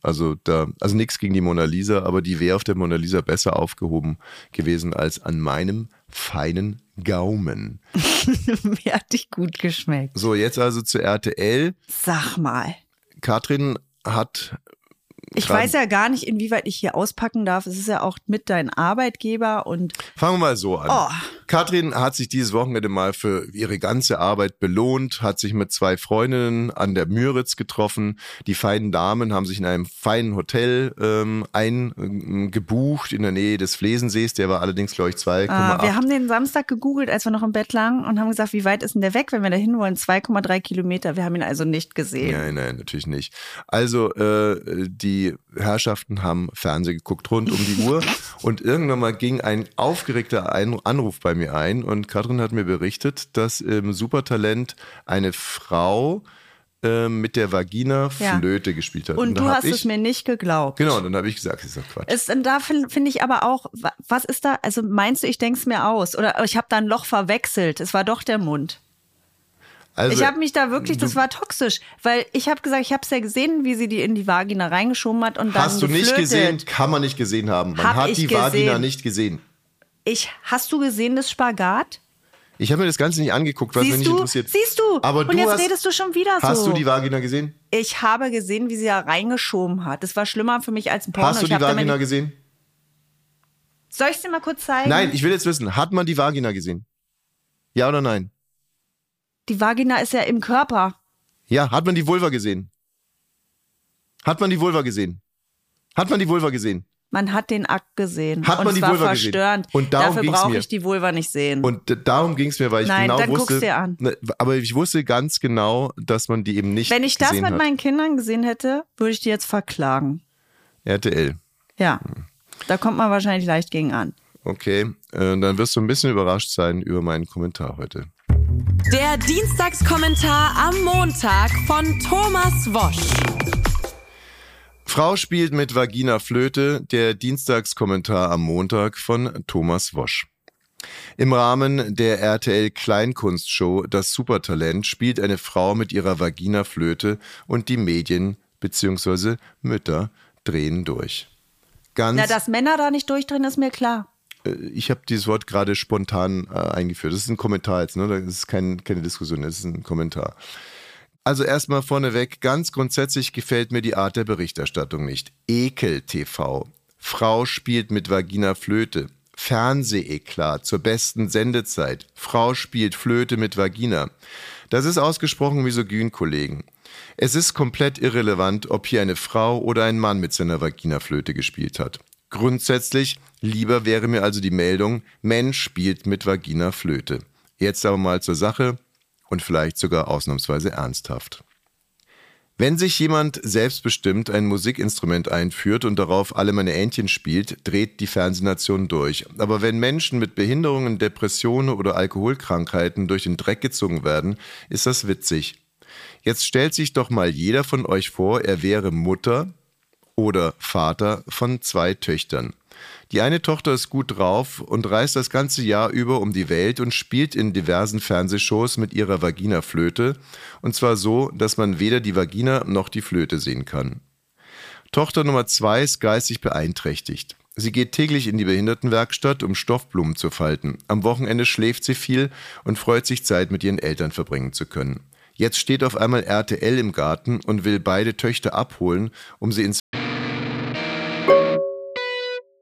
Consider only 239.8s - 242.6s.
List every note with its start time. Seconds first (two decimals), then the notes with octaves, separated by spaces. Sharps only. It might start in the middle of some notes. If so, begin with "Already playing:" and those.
239.94 B2 D3 A#3
240.75 E3 A#3 D#4
241.28 G4 C#5
241.97 B4